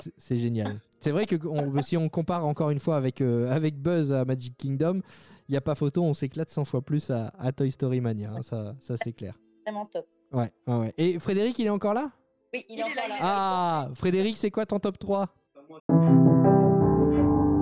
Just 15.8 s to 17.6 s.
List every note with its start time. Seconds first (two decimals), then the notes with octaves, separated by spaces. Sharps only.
15.89 E3
16.07 C3
16.26 E3
16.44 G3
16.63 G3
16.81 D2
16.99 D3
17.17 G1
17.35 D3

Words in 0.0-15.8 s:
génial. C'est vrai que on- si on compare encore une fois avec, euh, avec Buzz à Magic Kingdom, il n'y a pas photo, on s'éclate 100 fois plus à, à Toy Story Mania. hein, ça, ça c'est clair. Vraiment top. Ouais, ouais, ouais. Et Frédéric, il est encore là? Oui, il, Il est encore là, Ah, Frédéric, c'est quoi ton top 3 Bah, Moi,